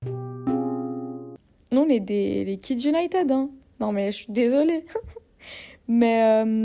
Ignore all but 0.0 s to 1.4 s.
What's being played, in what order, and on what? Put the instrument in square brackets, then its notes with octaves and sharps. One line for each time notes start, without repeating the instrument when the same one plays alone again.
[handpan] B2 G4
[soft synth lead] C4 [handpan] C#4 F4 G#4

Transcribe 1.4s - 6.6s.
nous, on est des les Kids United. Hein. Non, mais je suis désolée. mais,